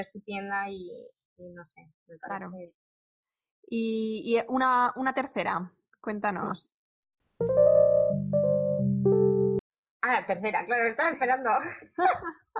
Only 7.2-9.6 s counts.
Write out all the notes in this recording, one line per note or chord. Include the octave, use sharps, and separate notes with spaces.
C2 A#2 F3 A#4
C5
D5
D#5
D5
G2 D3 G3
D5
C5
F2 C3 G3
G4
A4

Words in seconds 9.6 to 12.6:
Ah, tercera, claro, estaba esperando.